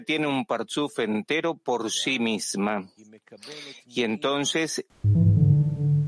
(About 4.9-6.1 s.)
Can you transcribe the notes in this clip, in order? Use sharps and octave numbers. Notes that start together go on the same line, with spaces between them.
G#2
E3
G#2
D3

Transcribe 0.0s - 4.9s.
tiene un Partzuf entero por sí misma. Y entonces